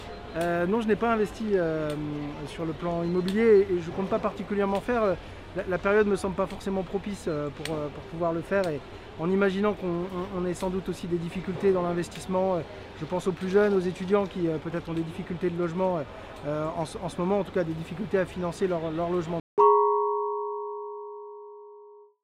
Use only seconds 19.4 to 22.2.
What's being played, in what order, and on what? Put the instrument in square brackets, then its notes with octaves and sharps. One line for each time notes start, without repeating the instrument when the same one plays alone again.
[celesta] G#4 A#5 B5 C#6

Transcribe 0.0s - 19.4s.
Euh, non, je n'ai pas investi sur le plan immobilier et je ne compte pas particulièrement faire. La, période ne me semble pas forcément propice pour, pour pouvoir le faire. Et, en imaginant qu'on ait sans doute aussi des difficultés dans l'investissement. Euh, je pense aux plus jeunes, aux étudiants qui euh, peut-être ont des difficultés de logement euh, en, ce moment, en tout cas des difficultés à financer leur, logement.